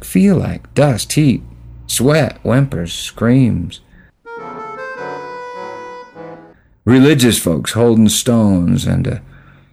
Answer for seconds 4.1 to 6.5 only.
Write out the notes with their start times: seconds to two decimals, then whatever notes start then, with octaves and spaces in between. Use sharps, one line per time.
4.26 A#4
4.38 E2 C#3 F3 A4
4.57 A4
4.77 C5
4.96 F#2 D3 F#3 B4
5.54 A2 F#3
6.13 G#2 E3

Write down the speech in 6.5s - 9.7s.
Religious folks holding stones and a